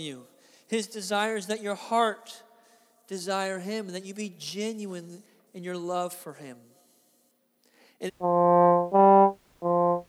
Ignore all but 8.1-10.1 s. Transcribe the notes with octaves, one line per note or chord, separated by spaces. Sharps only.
F3
G3
F3